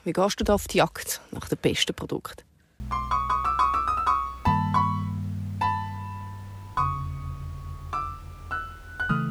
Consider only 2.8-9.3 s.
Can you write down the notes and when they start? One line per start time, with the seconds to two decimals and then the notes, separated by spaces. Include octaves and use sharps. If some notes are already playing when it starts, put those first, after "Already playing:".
Already playing: B1 B2 G#3
2.91 C6 D6
3.11 C#6 D#6
3.30 C#6 D#6
3.44 D6 E6
3.59 C#6 D#6
3.74 D6 E6
3.88 D#6
3.97 E6
4.07 C#6 D#6
4.45 G2 D#3 G3 A#3 A5 B5
4.74 B5 C#6
5.61 A5 B5
6.77 F1 E2 C#3 C#6 D#6
7.93 D6 E6
8.51 E6 F#6
9.00 F#6
9.09 C#3 E3 A3 D#6 F6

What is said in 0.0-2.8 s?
Wie gehst du da auf die Jagd nach den besten Produkten?